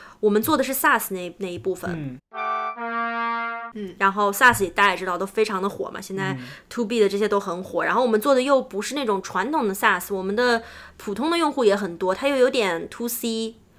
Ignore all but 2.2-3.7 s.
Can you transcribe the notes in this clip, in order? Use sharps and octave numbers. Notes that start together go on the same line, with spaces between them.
A3 G4 F#5 D6
A#3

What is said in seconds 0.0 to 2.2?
我们做的是 SaaS 那那一部分。